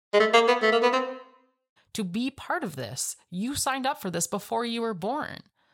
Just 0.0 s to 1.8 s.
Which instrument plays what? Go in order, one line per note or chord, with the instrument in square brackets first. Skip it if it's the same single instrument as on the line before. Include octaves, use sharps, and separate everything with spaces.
[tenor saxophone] G#3
A3
A#3
B3
A3
A#3
B3
C4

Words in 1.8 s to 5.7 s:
to be part of this. You signed up for this before you were born,